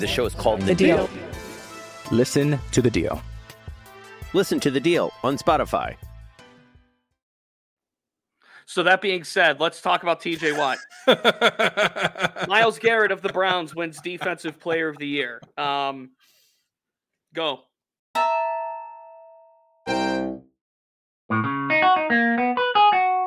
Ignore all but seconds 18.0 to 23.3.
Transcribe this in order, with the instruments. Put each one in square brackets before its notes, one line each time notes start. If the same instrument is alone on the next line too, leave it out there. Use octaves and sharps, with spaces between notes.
[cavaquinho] E5 A5 A#5
[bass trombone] C2 [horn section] A#4 C5 G5
[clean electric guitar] A2
C#3
D#4
F#4
D#4
A#3
B3
B4
G#4
F#4